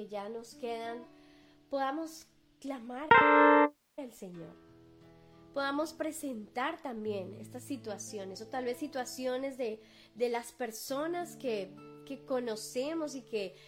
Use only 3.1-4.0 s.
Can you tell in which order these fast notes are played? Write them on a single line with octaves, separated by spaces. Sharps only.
A#4 C5 A4 D4